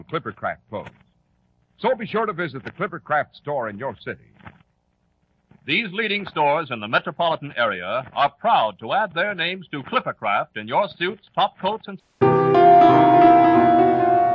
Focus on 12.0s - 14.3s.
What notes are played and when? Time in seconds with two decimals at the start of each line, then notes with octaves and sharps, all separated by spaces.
12.21 C3 E3 G4
12.54 F4
12.81 E4
12.88 C3 D#3 F4
13.14 F4
13.21 E4
13.44 E4
13.55 B2 F4
13.79 F#4
14.00 F4